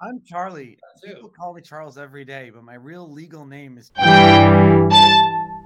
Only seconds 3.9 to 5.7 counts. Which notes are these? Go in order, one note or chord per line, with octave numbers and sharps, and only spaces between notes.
G2 E3 G3 G5
A5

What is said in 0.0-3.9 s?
I'm Charlie. People call me Charles every day, but my real legal name is